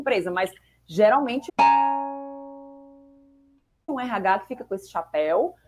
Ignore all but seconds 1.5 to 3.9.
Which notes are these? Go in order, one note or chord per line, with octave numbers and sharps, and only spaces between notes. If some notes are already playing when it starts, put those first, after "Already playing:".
C#4 G#5 A#5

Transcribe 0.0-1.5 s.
empresa, mas geralmente